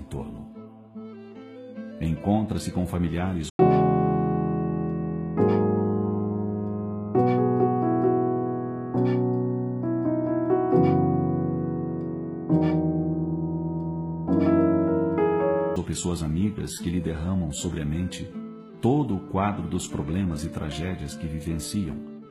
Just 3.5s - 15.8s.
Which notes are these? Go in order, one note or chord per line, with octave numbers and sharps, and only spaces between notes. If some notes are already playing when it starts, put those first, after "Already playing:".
E2 C#3 G#3 F#4
G#2 F#3 A#3 G#4
B2 F#3 B3 F#4
G#4
F#4
E4
F#4
B2 F#3 C#4
E4
D#4
E4
F#4
F#2 C#3 E3 B3 F#4
E2 D#3 F#3 D#4
F#2 E3 A#3 C#4 E4
D#4
E4
A#4
A#4
G#4
C#5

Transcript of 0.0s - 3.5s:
torno. Encontra-se com familiares